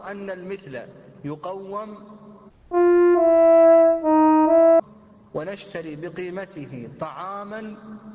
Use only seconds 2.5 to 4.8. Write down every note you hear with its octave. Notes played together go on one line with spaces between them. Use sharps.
F4
E4
D#4
E4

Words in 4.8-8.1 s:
ونشتري بقيمته طعاما